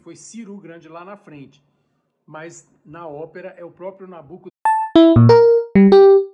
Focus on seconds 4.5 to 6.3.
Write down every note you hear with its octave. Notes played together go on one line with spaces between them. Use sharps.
A5
E4
A#2
A#4
G3
G4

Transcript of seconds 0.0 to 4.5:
foi Ciro o Grande lá na frente mas na ópera é o próprio Nabucco